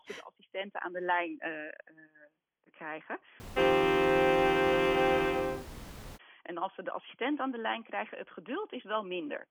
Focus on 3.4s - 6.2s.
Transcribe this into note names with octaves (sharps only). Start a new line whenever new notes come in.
D#3 F3 C4 G4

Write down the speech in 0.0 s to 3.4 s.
ze de assistenten aan de lijn te krijgen.